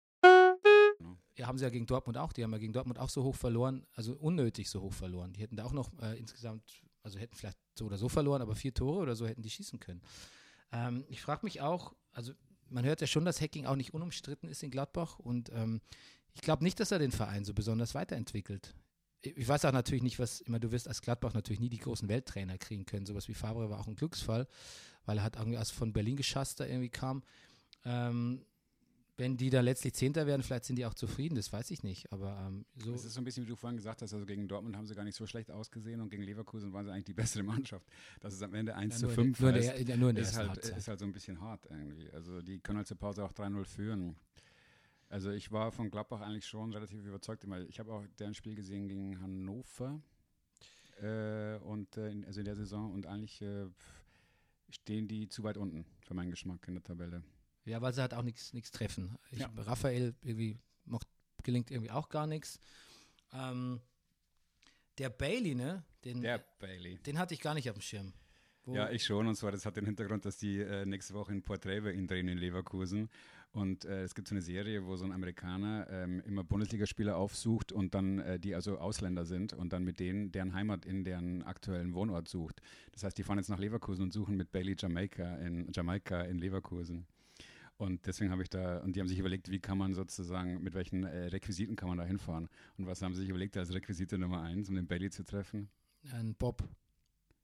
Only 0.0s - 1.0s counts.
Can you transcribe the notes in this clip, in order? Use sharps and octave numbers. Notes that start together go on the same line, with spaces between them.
F#4
G#4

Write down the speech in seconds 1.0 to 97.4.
Ne? ja, haben sie ja gegen Dortmund auch, die haben ja gegen Dortmund auch so hoch verloren, also unnötig so hoch verloren. Die hätten da auch noch äh, insgesamt, also hätten vielleicht so oder so verloren, aber vier Tore oder so hätten die schießen können. Ähm, ich frage mich auch, also man hört ja schon, dass Hacking auch nicht unumstritten ist in Gladbach und ähm, ich glaube nicht, dass er den Verein so besonders weiterentwickelt. Ich weiß auch natürlich nicht, was immer du wirst als Gladbach natürlich nie die großen Welttrainer kriegen können. Sowas wie Favre war auch ein Glücksfall, weil er hat irgendwie erst von Berlin geschasst, da irgendwie kam. Ähm, wenn die da letztlich Zehnter werden, vielleicht sind die auch zufrieden, das weiß ich nicht. Aber ähm, so. Es ist so ein bisschen, wie du vorhin gesagt hast, also gegen Dortmund haben sie gar nicht so schlecht ausgesehen und gegen Leverkusen waren sie eigentlich die bessere Mannschaft. Dass es am Ende 1 Ja, zu nur 5 in nur in der- der- nur in der ist, halt, Halbzeit. ist halt so ein bisschen hart irgendwie. Also die können halt zur Pause auch 3-0 führen. Also ich war von Gladbach eigentlich schon relativ überzeugt. Immer. Ich habe auch deren Spiel gesehen gegen Hannover äh, und äh, in, also in der Saison und eigentlich äh, stehen die zu weit unten für meinen Geschmack in der Tabelle. Ja, weil sie halt auch nichts nichts treffen. Ich, Ja. Raphael irgendwie macht, gelingt irgendwie auch gar nichts. Ähm, der Bailey, ne? Den, Der Bailey. den hatte ich gar nicht auf dem Schirm. Wo, Ja, ich schon. Und zwar, das hat den Hintergrund, dass die äh, nächste Woche ein Porträt über ihn drehen in Leverkusen. Und äh, es gibt so eine Serie, wo so ein Amerikaner ähm, immer Bundesligaspieler aufsucht und dann, äh, die also Ausländer sind und dann mit denen deren Heimat in deren aktuellen Wohnort sucht. Das heißt, die fahren jetzt nach Leverkusen und suchen mit Bailey Jamaika in, Jamaika in Leverkusen. Und deswegen habe ich da, und die haben sich überlegt, wie kann man sozusagen, mit welchen äh, Requisiten kann man da hinfahren? Und was haben sie sich überlegt als Requisite Nummer eins, um den Bailey zu treffen? Ein Bob.